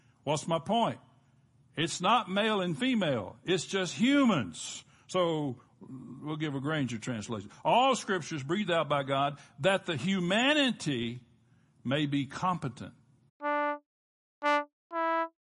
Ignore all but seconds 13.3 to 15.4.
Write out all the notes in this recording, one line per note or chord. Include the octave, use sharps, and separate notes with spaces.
D4
D4
E4